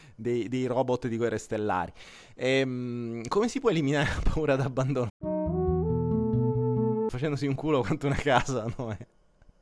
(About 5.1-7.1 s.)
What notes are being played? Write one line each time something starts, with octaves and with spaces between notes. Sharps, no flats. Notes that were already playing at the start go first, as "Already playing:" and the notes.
F#3 D#4
E2
F#4
E2
A4
B2
A3
B2
B2
A3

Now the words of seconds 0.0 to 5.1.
dei, dei robot di guerre stellari. Ehm, come si può eliminare la paura d'abbandono?